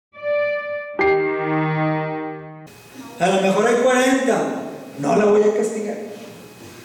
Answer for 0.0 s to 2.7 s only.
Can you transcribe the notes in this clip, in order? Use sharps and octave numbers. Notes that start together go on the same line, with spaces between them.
D5
D#3 G4 C7